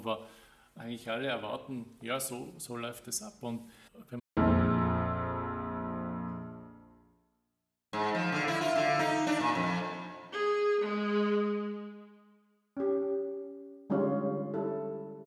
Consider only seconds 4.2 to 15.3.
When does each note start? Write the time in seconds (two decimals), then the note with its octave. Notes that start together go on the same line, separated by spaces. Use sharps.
4.37 A#1 F2
7.93 G#2
8.15 F3
8.32 D3
8.48 E4
8.61 F4
8.76 D3
8.99 D#4
9.27 D4
9.40 A#2
9.55 F2
10.32 G#4
10.81 G#3
12.77 C#4 G4
13.90 D3 G3 G#3 C#4 F4 C#5
14.54 G3 E4 A4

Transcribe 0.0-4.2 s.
wir eigentlich alle erwarten, ja, so, so läuft es ab. Und wenn